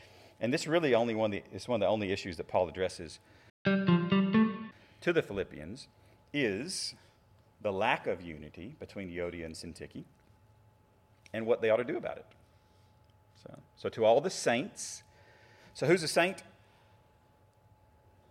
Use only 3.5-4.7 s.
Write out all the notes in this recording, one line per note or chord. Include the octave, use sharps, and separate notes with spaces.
G3
F3
G3
A3